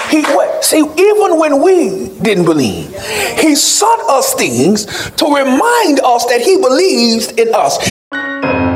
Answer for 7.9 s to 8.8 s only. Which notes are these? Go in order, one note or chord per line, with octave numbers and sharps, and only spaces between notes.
C#4 F#6 A#6
G#1 F2 C3 C5 G#6 D#7